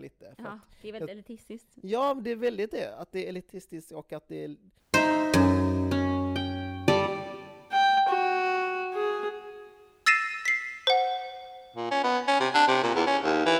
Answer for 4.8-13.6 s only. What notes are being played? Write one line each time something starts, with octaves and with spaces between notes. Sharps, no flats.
D#4 C5 E5
F#2
C#4
G5
G3 A4 D5
G5
F#4
G#4
E6 A6 A#6 C7 D#7 E7
B6 C7
C5 F#5
A#2
C#4
B3
C#4
C3
D4
C3
A#2
E2
C#4
D#2
E3